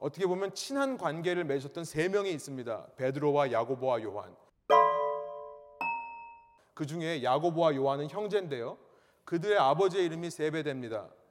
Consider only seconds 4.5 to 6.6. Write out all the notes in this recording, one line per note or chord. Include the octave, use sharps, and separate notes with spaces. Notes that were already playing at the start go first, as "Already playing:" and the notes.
A4 D5 F5 B5 C6
A#5